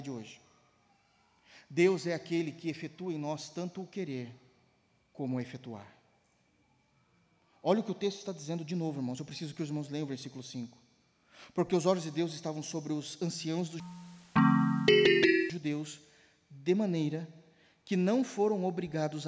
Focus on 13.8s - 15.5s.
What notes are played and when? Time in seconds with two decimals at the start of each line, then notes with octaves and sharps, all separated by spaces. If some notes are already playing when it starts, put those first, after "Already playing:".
Already playing: F3
14.36 D3 F3 A3 C4
14.88 F#4 G#4
15.05 F4 G4
15.23 E4 F#4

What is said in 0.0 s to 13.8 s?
de hoje. Deus é aquele que efetua em nós tanto o querer como o efetuar. Olha o que o texto está dizendo de novo, irmãos. Eu preciso que os irmãos leiam o versículo 5. Porque os olhos de Deus estavam sobre os anciãos dos